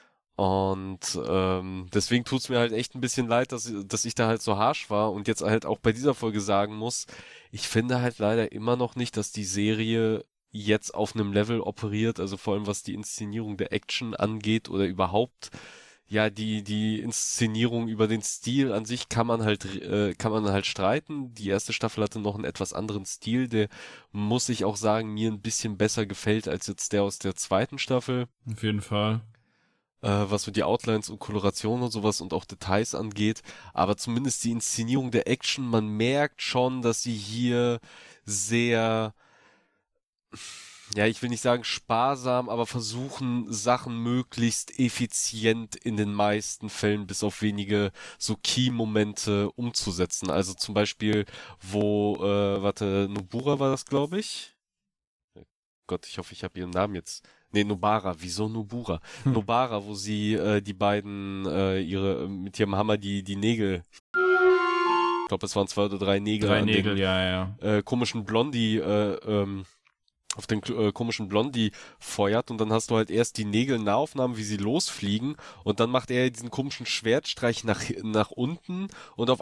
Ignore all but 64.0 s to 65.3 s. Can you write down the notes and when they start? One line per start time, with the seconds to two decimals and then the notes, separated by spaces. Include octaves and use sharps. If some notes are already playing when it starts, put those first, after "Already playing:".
64.14 F#4 E6 F6
64.49 F4 C#6
64.86 A5 A#5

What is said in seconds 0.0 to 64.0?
Und ähm, deswegen tut's mir halt echt ein bisschen leid, dass, dass ich da halt so harsh war und jetzt halt auch bei dieser Folge sagen muss, ich finde halt leider immer noch nicht, dass die Serie jetzt auf einem Level operiert, also vor allem was die Inszenierung der Action angeht oder überhaupt ja, die, die Inszenierung über den Stil an sich kann man halt, äh, kann man halt streiten. Die erste Staffel hatte noch einen etwas anderen Stil, der muss ich auch sagen, mir ein bisschen besser gefällt als jetzt der aus der zweiten Staffel Auf jeden Fall. Äh, was so die Outlines und Koloration und sowas und auch Details angeht. Aber zumindest die Inszenierung der Action, man merkt schon, dass sie hier sehr, ja, ich will nicht sagen sparsam, aber versuchen, Sachen möglichst effizient in den meisten Fällen bis auf wenige so Key-Momente umzusetzen. Also zum Beispiel, wo, äh, warte, Nobura war das, glaube ich? Gott, ich hoffe, ich habe ihren Namen jetzt. Nee, Nobara, wieso Nobura? Hm. Nobara, wo sie äh, die beiden äh, ihre mit ihrem Hammer die die Nägel, ich